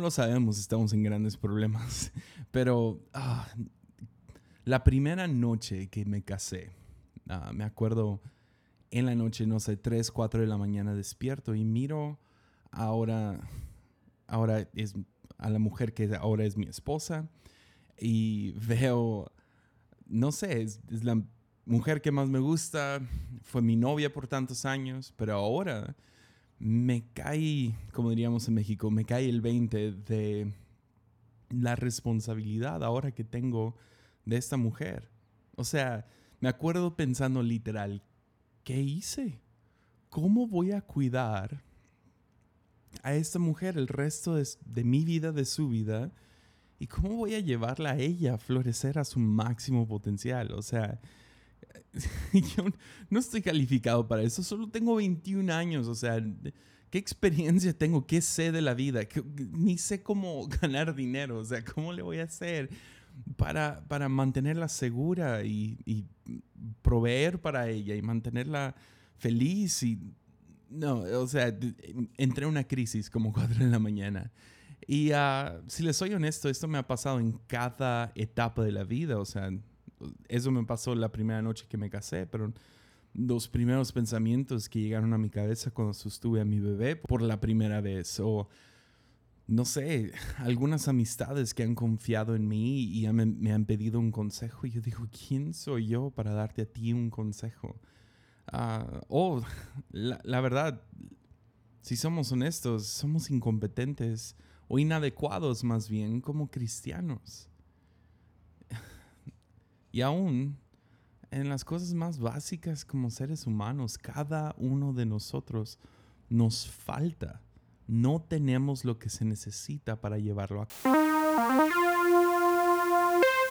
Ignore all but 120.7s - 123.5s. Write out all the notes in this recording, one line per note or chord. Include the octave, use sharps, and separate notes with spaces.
C4
D#4
A#3
C4
D#4
F4
C5